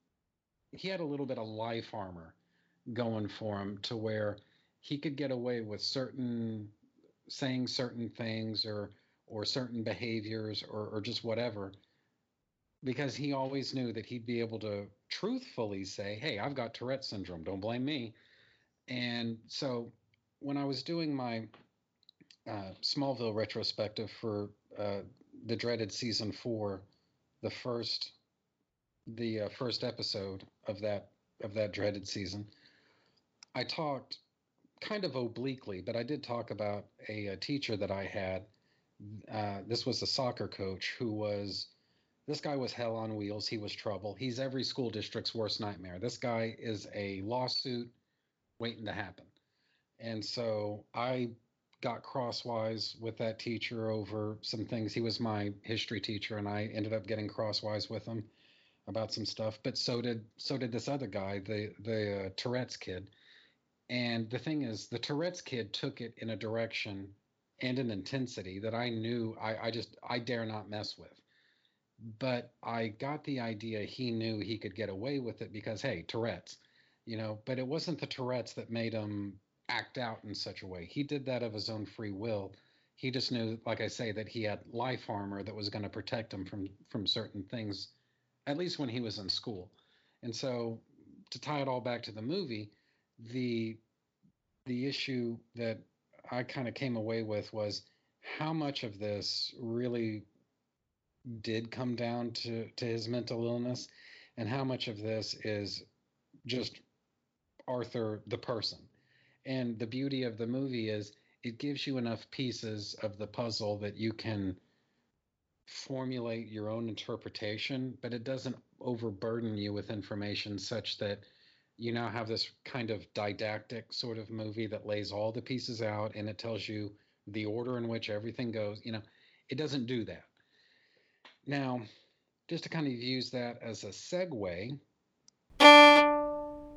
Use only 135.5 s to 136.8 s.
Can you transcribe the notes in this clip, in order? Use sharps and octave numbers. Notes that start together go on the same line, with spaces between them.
D4